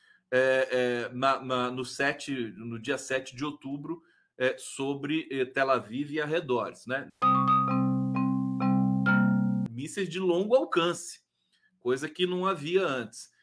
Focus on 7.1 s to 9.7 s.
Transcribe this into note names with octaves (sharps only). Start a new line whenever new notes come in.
C3 G3 C4 D#6
C#6
D#6
C3 G3 C4
C3 G3 C4
C3 G3 C4
C3 G3 A#3 F6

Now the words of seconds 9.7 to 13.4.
Mísseis de longo alcance, coisa que não havia antes.